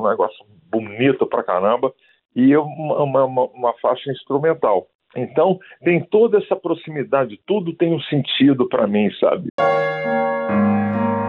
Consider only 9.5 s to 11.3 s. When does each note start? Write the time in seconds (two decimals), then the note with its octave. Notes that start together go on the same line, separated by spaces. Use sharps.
9.58 D#3 C#5 F5
10.04 A#3
10.49 G#2
10.93 A#3